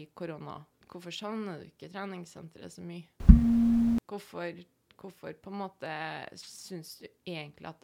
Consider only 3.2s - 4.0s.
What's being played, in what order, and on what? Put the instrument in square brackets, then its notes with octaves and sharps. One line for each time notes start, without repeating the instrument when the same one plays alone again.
[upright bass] A#3